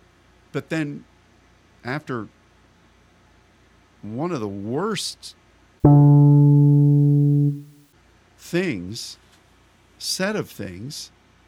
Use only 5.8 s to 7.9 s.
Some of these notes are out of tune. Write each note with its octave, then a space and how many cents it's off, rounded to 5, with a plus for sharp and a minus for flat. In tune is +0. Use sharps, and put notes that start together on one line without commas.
D3 -30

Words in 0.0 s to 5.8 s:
but then after one of the worst